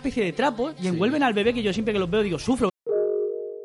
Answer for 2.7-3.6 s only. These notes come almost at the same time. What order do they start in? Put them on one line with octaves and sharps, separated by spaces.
A#4 G#4 D#5 F#4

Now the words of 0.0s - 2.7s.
especie de trapo y envuelven al bebé que yo siempre que los veo digo, sufro,